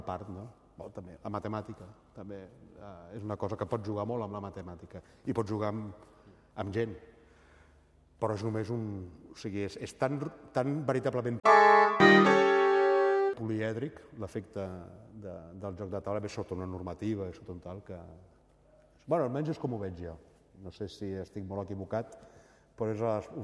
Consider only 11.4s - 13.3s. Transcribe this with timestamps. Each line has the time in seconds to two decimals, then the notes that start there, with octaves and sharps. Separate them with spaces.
11.45 G#3 A4 E5 C#6 D6
12.00 D#3 G3 F4 D#5 G5 B5
12.25 C#4 G4 A4 C#5